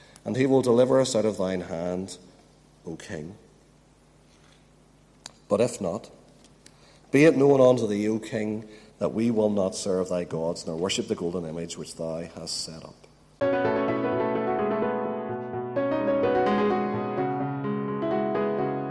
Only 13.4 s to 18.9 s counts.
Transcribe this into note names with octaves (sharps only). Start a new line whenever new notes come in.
B2 C#4 C#5
B3 B4
B2 A3 A4
C#4 C#5
B2 E4 E5
B3 B4
B2
A3 A4
A3 A4
F#4
G#3 A3 G#4
A3 A4
A3 B3 B4
A3
B2
B2
B2 C#4 C#5
D#4 D#5
G#3
C#4 C#5
B2 B3 B4
F#4
G#3 B3 G#4
G#3 G#4
G#3 F#4
B2
C#3 F#4
C#3
G#3
G#3
E4
G#3 F#4
G#3 B3 G#4
C#3 F#4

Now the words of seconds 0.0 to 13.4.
and he will deliver us out of thine hand, O king. But if not, be it known unto thee, O king, that we will not serve thy gods, nor worship the golden image which thou hast set up.